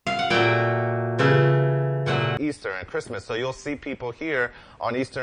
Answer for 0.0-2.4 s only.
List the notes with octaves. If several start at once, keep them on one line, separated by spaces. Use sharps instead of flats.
F5
F#5
A#2 F#3 A3 G5
C#3 E3 A3
A#2 F#3 A3 F#5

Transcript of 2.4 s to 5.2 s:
Easter and Christmas. So you'll see people here on Easter